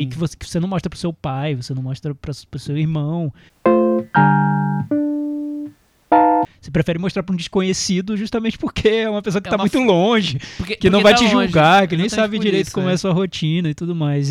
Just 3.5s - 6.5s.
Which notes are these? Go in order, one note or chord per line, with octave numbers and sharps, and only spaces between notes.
A3 F4 C5
D3 G3 G#5 A#5 F6 G6
D4
D#4 B4 F5 A5 A#5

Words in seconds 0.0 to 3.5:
e que você, que você não mostra pro seu pai, você não mostra para pro seu irmão,